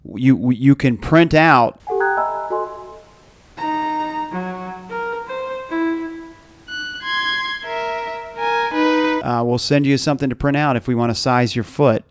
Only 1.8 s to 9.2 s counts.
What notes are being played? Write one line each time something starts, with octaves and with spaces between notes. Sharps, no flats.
G4 A4 F#5 G#5
G5 A#5 D#6 F#6 G#6
D#5 E5 G#5 A#5 B5 E6
F#4 A4 D#5 G#5 C6
D#4 A#5
F#3
A#4
C5
E4
F#6
C6 G#6
A#4 E5
A#4 G#5
D#4 B4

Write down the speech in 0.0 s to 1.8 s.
you you can print out.